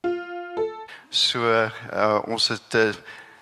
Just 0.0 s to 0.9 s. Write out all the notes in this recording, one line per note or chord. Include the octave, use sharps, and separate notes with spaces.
F4
A4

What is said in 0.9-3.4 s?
So uh ons het uh,